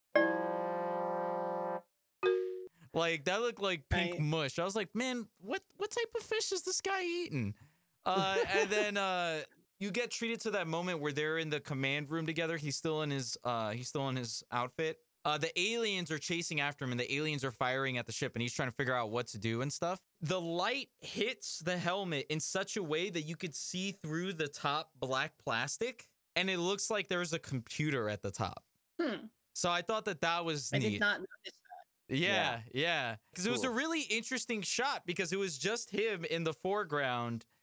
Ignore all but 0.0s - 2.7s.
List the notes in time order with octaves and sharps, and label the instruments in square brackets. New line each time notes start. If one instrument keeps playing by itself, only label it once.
[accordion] F3 G3 [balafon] E4 [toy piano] D5
[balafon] F#4 A#4